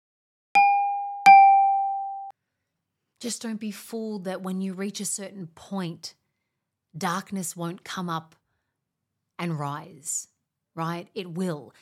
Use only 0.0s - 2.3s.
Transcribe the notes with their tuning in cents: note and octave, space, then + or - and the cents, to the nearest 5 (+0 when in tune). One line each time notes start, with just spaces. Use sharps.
G5 +45
G5 +5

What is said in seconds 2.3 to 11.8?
Just don't be fooled that when you reach a certain point, darkness won't come up and rise, right? It will.